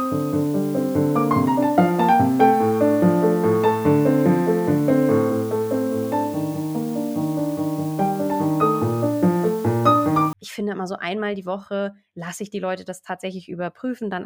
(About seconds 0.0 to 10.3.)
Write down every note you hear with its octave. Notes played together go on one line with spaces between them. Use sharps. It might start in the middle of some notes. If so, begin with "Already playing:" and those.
Already playing: C4 D#6
D3
D3
G3
C4
D3
A#3 D6
C6
C3
A#5
D4
A5
F3 F5
A#3 A5
G5
C3
A3 G5
A2
D4
F3
A3
A2
A3 A5
D3
C4
F3
A3
D3
C4
A2
A2
A3
C4
A2
D4 A5
D#3
D#3
A#3
D4
D#3
D4
D#3
D#3
G3 G5
D4
A5
D#3
A3 D#6
A#2
D4
F3
A3
A#2
D4 D#6
D#3
D6